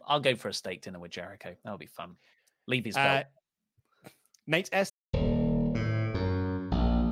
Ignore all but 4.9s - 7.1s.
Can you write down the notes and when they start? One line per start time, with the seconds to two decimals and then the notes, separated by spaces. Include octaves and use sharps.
5.13 D#1
5.75 A2
6.14 F#2
6.71 A#1